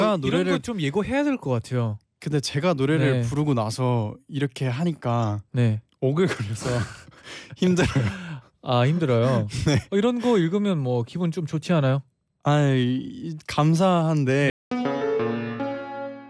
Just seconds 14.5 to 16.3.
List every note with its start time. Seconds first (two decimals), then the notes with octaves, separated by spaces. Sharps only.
14.71 B3
14.85 C#3
15.01 A4
15.19 A#2
15.60 C#4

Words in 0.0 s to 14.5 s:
이런 노래를 거좀 예고해야 될것 같아요. 근데 제가 노래를 네. 부르고 나서 이렇게 하니까 네. 오글거려서 힘들어요. 아 힘들어요. 네. 어, 이런 거 읽으면 뭐 기분 좀 좋지 않아요? 아 감사한데